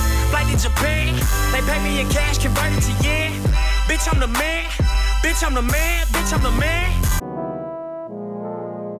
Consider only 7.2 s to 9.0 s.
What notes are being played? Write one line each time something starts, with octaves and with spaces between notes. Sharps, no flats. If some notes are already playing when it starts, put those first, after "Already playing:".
Already playing: D#2 C#3 F#3 B3
E4
A#2 F3 G#3
A4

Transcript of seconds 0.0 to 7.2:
Flight to Japan, they pay me in cash, converted to yen. Bitch, I'm the man. Bitch, I'm the man. Bitch, I'm the man.